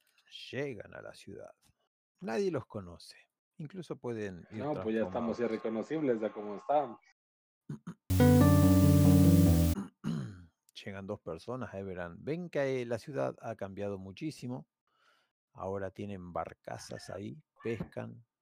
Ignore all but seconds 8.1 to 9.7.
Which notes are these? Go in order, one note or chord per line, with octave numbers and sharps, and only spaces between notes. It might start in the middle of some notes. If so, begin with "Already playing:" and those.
Already playing: F#2
D3 B3 B4
F#2 D4 D5
F#2
D3
F#2
E3
E2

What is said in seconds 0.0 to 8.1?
Llegan a la ciudad. Nadie los conoce. Incluso pueden ir No, pues ya estamos irreconocibles de cómo estábamos.